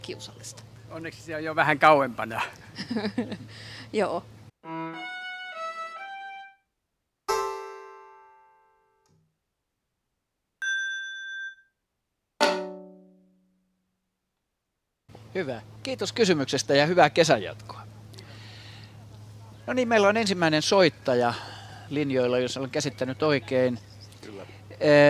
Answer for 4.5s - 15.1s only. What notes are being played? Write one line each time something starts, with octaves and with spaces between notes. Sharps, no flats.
E3
F#5
E5
G5
G4 A4 C5 E5
G6
F#3 C#4 D4